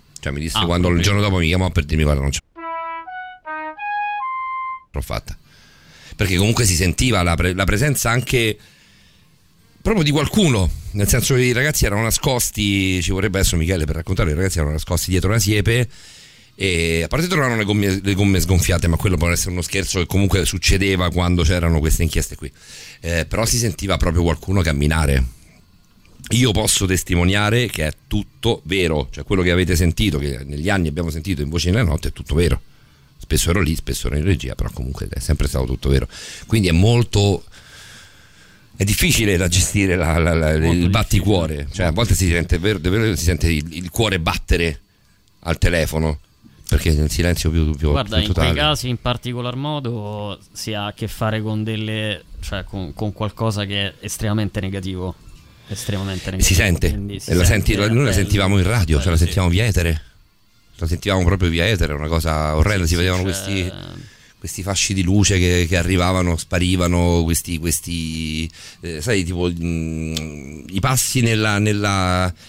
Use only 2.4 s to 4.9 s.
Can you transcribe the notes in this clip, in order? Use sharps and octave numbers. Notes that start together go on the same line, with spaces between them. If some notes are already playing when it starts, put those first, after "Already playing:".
E4
F#5
D#4
G#5
C6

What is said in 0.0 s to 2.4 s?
Cioè mi disse Ah, quando il giorno dopo mi chiamò per dirmi guarda non ce